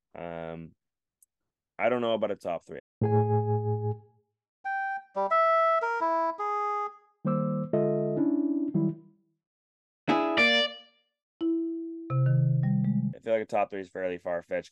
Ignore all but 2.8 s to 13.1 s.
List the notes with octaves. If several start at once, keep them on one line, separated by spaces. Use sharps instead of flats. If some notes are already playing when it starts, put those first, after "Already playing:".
A2 G#4 G#5
G5
G3
E5
A#4
E4
G#4
D#3 G3 A#3 C5 D6 E6
D3 G#3 F4 A4 D#5 E5
C#4 D4 E4
D#3 F#3 G3 E4
D4 E4 G#4
A#3 D5
E4
C3
D#3
G3
G#3